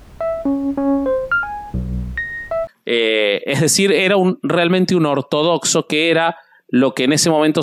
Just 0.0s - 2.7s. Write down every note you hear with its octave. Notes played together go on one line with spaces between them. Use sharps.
E5
C#4
C#4
C5
F6
G#5
B1
A#6
E5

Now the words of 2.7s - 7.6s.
Eh, es decir, era un, realmente un ortodoxo que era lo que en ese momento